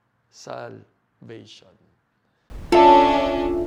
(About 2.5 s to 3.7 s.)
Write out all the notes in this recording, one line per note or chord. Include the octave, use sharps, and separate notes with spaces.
C#4 D4 F4 A4 E5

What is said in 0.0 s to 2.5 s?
salvation.